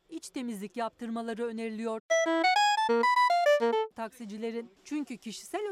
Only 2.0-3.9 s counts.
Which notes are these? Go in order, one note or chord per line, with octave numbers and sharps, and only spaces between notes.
E5
E4
F#5
G#5
A5
A#3
B5
B5
F5
D5
A#3
A4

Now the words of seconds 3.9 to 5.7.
taksicilerin. Çünkü kişisel